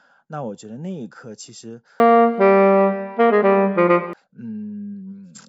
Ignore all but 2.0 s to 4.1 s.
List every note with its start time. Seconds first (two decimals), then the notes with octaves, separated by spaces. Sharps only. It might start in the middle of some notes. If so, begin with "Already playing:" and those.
Already playing: A#3
2.40 G3
3.19 A#3
3.31 G#3
3.43 G3
3.77 F3
3.89 F3